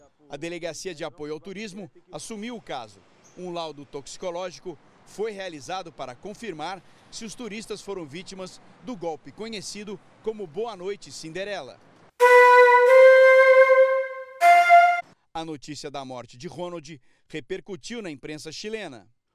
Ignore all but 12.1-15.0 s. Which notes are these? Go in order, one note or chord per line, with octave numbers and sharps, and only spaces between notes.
B4
C5
F5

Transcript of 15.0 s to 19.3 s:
A notícia da morte de Ronald repercutiu na imprensa chilena.